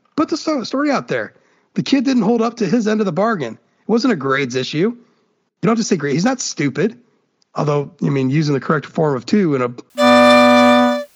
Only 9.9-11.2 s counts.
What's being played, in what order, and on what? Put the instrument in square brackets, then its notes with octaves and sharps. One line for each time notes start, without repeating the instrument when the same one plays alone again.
[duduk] B3 [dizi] D5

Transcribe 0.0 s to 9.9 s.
put the story out there. The kid didn't hold up to his end of the bargain. It wasn't a grades issue. You don't have to say grade. He's not stupid. Although, I mean, using the correct form of two in a